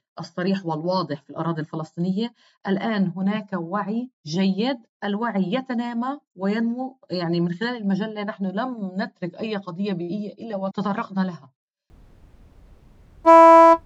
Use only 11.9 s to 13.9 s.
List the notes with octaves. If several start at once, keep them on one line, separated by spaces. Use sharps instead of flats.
E4